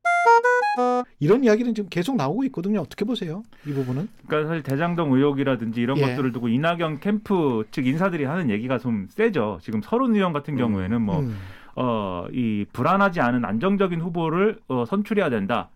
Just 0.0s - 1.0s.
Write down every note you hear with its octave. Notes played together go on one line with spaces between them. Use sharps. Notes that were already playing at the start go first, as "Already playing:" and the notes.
F5
A#4
B4
G#5
B3